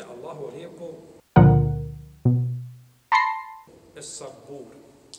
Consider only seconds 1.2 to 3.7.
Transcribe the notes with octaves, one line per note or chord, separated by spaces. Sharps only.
C#2 A#2 D3 F3 A#4 F#5
B2
A5 B5 C6 A#6 C7